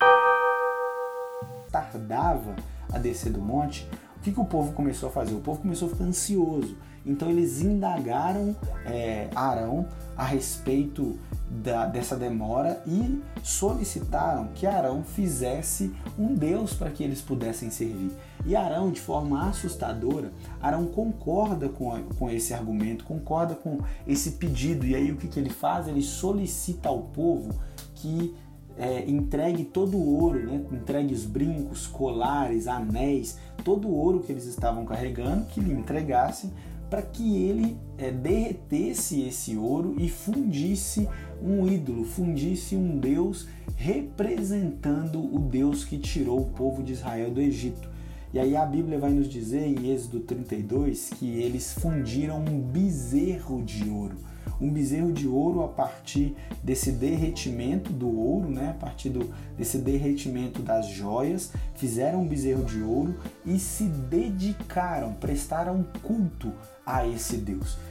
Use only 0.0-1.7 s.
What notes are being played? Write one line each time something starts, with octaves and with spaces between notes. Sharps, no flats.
B4 G5 A#5 D6 D#6 G6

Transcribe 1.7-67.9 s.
tardava a descer do monte, o que, que o povo começou a fazer? O povo começou a ficar ansioso. Então eles indagaram é, Arão a respeito da, dessa demora e solicitaram que Arão fizesse um Deus para que eles pudessem servir. E Arão, de forma assustadora, Arão concorda com, com esse argumento, concorda com esse pedido. E aí o que, que ele faz? Ele solicita ao povo que é, entregue todo o ouro, né? entregue os brincos, colares, anéis, todo o ouro que eles estavam carregando, que lhe entregassem para que ele é, derretesse esse ouro e fundisse um ídolo, fundisse um Deus representando o Deus que tirou o povo de Israel do Egito. E aí a Bíblia vai nos dizer em Êxodo 32 que eles fundiram um bezerro de ouro um bezerro de ouro a partir desse derretimento do ouro, né? a partir do, desse derretimento das joias, fizeram um bezerro de ouro e se dedicaram, prestaram culto a esse Deus.